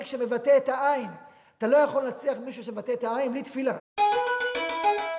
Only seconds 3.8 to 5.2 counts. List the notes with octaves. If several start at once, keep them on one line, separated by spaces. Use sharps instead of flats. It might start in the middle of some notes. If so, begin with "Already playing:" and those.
G#4
B4
B4
B4
E4
E4
G#4
E4